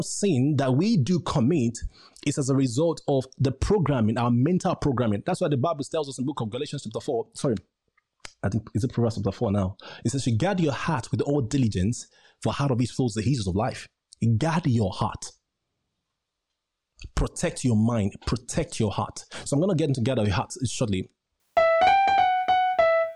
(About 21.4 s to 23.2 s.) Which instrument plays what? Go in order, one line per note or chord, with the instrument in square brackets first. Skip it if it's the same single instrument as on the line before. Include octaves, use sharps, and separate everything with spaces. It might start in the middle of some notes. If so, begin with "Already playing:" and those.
[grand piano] E5
F#5
G5
G5
F#5
F#5
E5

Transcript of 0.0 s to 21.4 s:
sin that we do commit is as a result of the programming, our mental programming. That's why the Bible tells us in book of Galatians chapter 4, sorry, I think it's it Proverbs chapter 4 now. It says, you guard your heart with all diligence, for out of it flows the issues of life. Guard your heart. Protect your mind, protect your heart. So I'm going to get into guard your heart shortly.